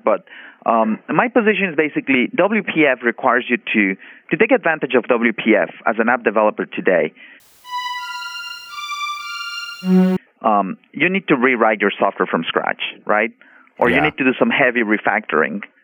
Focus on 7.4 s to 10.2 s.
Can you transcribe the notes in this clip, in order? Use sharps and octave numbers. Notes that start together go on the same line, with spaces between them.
B5
F6
D6
F6
F#3